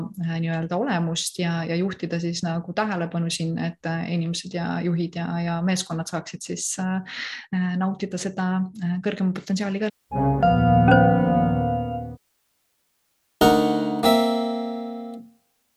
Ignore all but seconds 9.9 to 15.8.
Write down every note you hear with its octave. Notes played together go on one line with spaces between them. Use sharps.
C2 C#3 G#5
D#2 A#2 F3 B3 F5
C#4 C5
D2 D#4 A#4 F#5
A#3 C4 E5